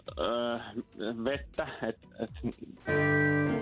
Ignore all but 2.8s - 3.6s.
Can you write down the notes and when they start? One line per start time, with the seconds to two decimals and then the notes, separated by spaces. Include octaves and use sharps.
2.87 G2 D3 G4 D#5
3.46 C3 A#3